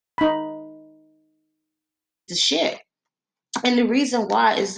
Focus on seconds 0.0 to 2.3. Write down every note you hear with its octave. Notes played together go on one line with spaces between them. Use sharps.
D#4 B5